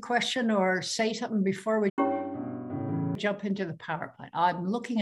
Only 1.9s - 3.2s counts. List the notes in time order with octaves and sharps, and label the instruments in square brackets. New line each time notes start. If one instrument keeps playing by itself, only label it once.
[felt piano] G2 [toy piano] C#4 E4 G4 C#5
[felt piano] G2 B2
A2 C#3
C#3 E3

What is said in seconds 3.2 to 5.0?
jump into the PowerPoint? I'm looking